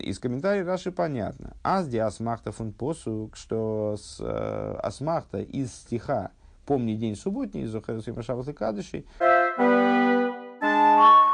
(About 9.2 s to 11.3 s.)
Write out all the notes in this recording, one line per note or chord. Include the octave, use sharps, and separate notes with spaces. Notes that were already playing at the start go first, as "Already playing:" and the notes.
F4 C5 E5
G3 B3 B4
G#3 D4 A5
C#6